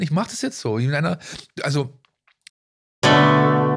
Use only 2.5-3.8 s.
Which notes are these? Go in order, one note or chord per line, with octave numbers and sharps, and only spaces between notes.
B2 D3 A3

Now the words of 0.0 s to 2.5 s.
Ich mache das jetzt so. In einer, also